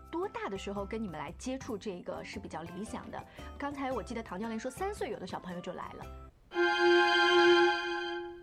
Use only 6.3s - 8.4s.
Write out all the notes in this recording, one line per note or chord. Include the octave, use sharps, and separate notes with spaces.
F4 G#5 G6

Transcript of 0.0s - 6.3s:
多大的时候跟你们来接触这个是比较理想的？刚才我记得唐教练说三岁有的小朋友就来了。